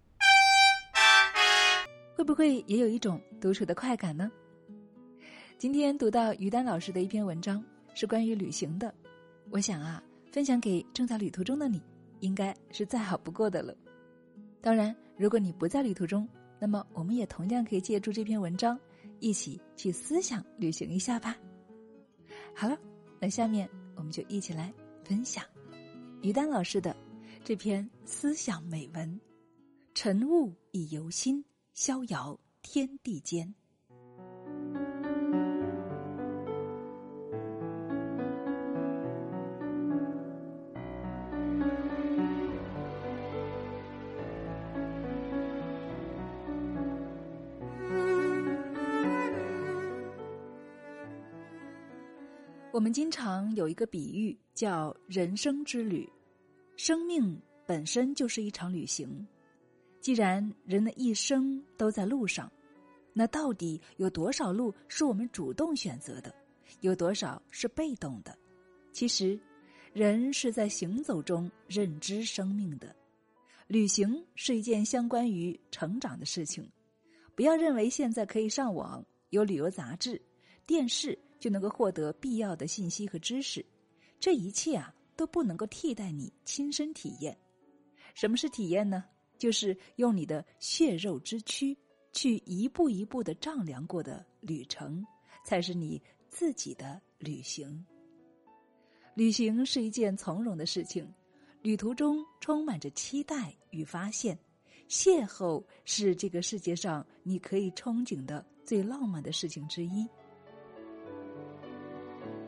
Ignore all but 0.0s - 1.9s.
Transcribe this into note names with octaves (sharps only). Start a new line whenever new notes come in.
G5
A3 C4 G4 E5 G5 A5
A3 D#4 F#4 G#4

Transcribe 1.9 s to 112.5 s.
会不会也有一种独处的快感呢？今天读到于丹老师的一篇文章，是关于旅行的。我想啊，分享给正在旅途中的你，应该是再好不过的了。当然，如果你不在旅途中，那么我们也同样可以借助这篇文章，一起去思想旅行一下吧。好了，那下面我们就一起来分享于丹老师的这篇思想美文《晨雾已游心，逍遥天地间》。我们经常有一个比喻叫“人生之旅”，生命本身就是一场旅行。既然人的一生都在路上，那到底有多少路是我们主动选择的，有多少是被动的？其实，人是在行走中认知生命的。旅行是一件相关于成长的事情。不要认为现在可以上网，有旅游杂志、电视。就能够获得必要的信息和知识，这一切啊都不能够替代你亲身体验。什么是体验呢？就是用你的血肉之躯去一步一步的丈量过的旅程，才是你自己的旅行。旅行是一件从容的事情，旅途中充满着期待与发现，邂逅是这个世界上你可以憧憬的最浪漫的事情之一。